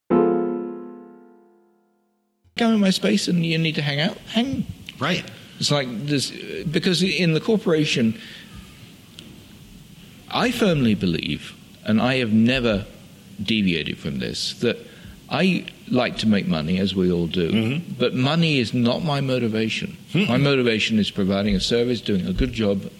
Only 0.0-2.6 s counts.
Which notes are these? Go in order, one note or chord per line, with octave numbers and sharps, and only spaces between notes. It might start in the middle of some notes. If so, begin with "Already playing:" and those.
F3 G#3 B3 F4 A4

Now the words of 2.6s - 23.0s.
to come in my space and you need to hang out, hang. Right. It's like this because in the corporation, I firmly believe, and I have never deviated from this that I like to make money, as we all do, mm-hmm. but money is not my motivation. Mm-hmm. My motivation is providing a service, doing a good job,